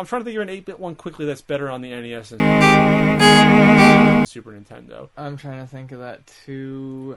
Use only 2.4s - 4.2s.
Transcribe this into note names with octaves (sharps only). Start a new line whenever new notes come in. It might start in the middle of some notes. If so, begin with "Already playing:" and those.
Already playing: D#3 G#3 C4
G4
D#3 G#3 B3 G#4
G4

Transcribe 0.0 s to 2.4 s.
I'm trying to think of an 8-bit one quickly that's better on the NES than